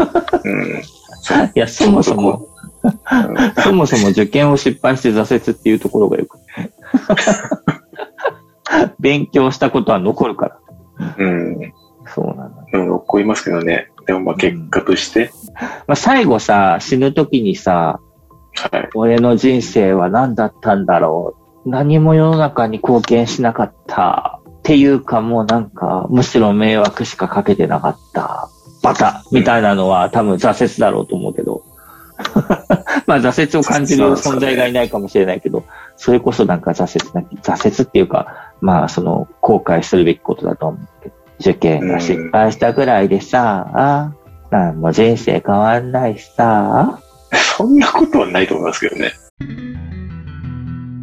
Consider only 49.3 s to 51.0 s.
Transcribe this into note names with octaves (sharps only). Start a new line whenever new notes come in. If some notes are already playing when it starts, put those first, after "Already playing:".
C#3 C#4
A3
B3
E2
F#3
E2 E3
D3
B2 E3
E3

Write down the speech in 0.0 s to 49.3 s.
うん。いや、そもそも、そもそも受験を失敗して挫折っていうところがよく。勉強したことは残るから。うん。そうなんだ。うん、怒りますけどね。でもまあ結果として。うん、まあ最後さ、死ぬ時にさ、はい、俺の人生は何だったんだろう。何も世の中に貢献しなかった。っていうかもうなんか、むしろ迷惑しかかけてなかった。バタみたいなのは多分挫折だろうと思うけど。まあ挫折を感じる存在がいないかもしれないけど、それこそなんか挫折な、挫折っていうか、まあその後悔するべきことだと思うけど。受験が失敗したぐらいでさ、なんも人生変わんないしさ。そんなことはないと思いますけどね。